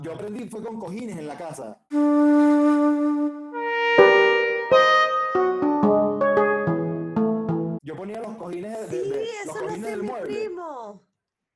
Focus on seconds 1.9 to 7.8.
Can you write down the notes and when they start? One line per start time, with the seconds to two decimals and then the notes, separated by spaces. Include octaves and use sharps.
1.91 D4
3.54 A#4
3.98 G4 B4 D5
4.72 C5 D#5
5.35 F#4
5.62 D4
5.83 G#3
6.21 C#5
6.37 G#4
6.67 E3
7.16 A3
7.49 E3